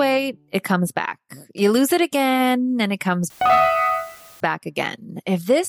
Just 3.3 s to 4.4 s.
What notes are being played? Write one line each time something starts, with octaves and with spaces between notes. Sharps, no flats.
E5 F#5 D#6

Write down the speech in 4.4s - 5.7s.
back again. If this